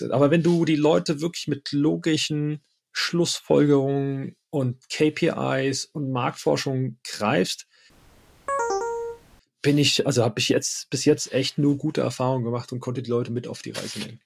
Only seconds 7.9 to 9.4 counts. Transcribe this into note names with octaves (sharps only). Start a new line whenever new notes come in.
C#5
A#4
G4
A#4